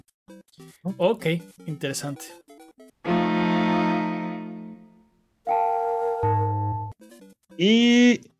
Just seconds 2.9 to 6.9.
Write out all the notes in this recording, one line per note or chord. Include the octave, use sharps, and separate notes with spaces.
F3 A3 D#4
A#4 F5 G5 A5
G#2 A5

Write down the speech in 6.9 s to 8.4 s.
Y